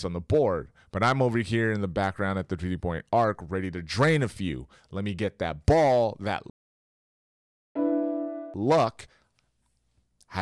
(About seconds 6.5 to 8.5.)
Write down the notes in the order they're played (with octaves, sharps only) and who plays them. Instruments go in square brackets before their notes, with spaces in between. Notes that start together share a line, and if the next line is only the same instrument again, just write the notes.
[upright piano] D4 E4 B4